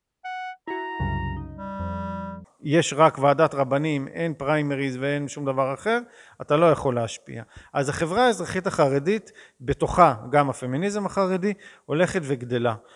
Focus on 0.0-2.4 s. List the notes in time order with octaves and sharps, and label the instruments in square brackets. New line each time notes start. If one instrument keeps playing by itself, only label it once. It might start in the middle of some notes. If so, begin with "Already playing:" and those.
[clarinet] F#5
[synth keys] E4 F#4 [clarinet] A#5
[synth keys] C2 F#2 C#3
D#4
[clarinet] G3
[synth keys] F2